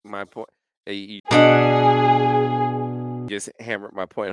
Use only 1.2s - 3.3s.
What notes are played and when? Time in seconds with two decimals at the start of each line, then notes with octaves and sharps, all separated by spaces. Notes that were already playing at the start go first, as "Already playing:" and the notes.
1.31 B2 D4 G#4 F#5